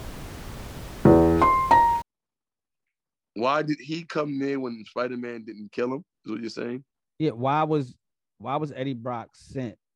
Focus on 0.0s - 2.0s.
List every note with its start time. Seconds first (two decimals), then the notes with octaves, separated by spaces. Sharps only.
1.05 E2
1.42 C6
1.71 A#5